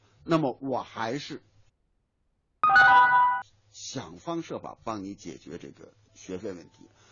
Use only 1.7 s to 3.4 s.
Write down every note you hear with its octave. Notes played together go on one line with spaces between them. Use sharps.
D#6
G5
F#6
G5
B5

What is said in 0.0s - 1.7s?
那么我还是